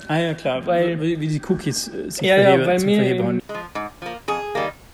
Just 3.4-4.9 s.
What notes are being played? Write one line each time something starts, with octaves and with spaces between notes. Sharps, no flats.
G#3
F3
G#2
F3 A#3
F2 G#4
D#3 G3 A#3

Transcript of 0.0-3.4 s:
Mhm. Ah ja, klar, Weil- wie, wie die Cookies äh, sich Ja, ja, weil wir im,